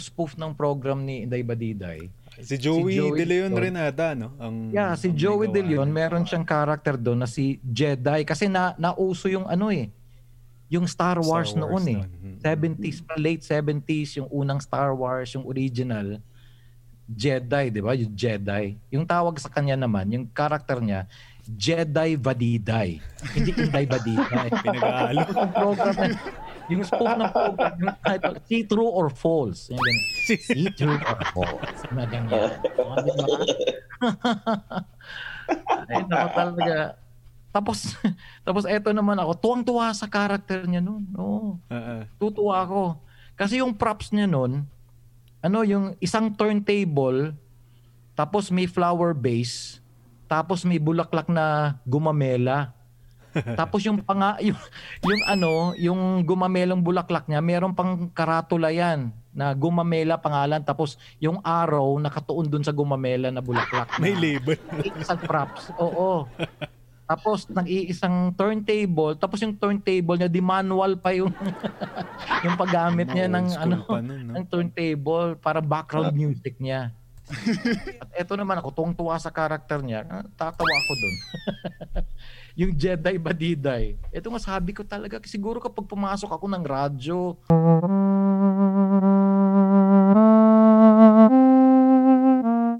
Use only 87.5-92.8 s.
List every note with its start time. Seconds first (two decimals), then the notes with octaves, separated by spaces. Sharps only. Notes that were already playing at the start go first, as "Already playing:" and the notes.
Already playing: E3
87.82 F3
87.87 G3
89.01 G3
90.15 A3
91.29 C4
92.43 A#3